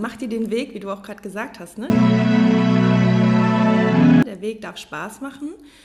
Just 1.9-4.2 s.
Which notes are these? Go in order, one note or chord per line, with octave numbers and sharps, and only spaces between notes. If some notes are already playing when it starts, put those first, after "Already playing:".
Already playing: B2 F#3 A3 E5 B5
B5
A5
C#3 E3 G#3 B3 G#5